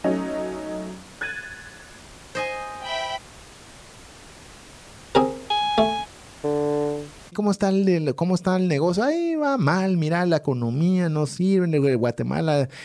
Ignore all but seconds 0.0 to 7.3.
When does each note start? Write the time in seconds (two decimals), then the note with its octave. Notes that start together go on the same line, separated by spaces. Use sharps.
0.04 F#3 A3 C#4 D#4
1.21 F#6 G#6 A6 D#7
2.35 C5 D#5 G#5
2.83 E5 G5 B5
5.15 C4 G#4 A#4
5.50 G#5
5.78 A3
6.44 D3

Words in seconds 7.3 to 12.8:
¿cómo está el, cómo está el negocio? Ahí va mal, mira, la economía no sirve, en Guatemala